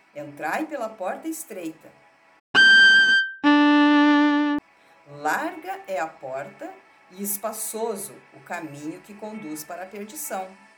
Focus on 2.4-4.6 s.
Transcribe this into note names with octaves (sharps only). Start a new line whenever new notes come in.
G6
D4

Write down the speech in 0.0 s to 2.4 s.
entrai pela porta estreita.